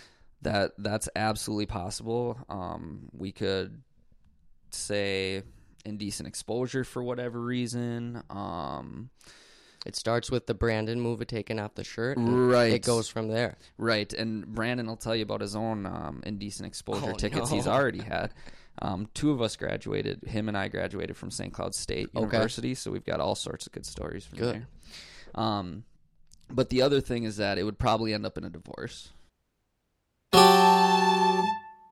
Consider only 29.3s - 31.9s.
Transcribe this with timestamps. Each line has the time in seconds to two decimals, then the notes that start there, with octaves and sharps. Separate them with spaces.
30.33 F#3 G4 A5